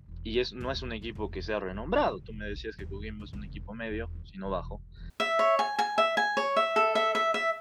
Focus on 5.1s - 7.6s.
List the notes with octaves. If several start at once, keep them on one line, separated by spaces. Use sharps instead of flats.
E5
C#5
G#5
G#5
E5
G#5
C#5
E5
A4
E5
E5
E5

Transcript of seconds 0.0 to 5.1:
y es, no es un equipo que sea renombrado. Tú me decías que Coquimbo es un equipo medio, sino bajo.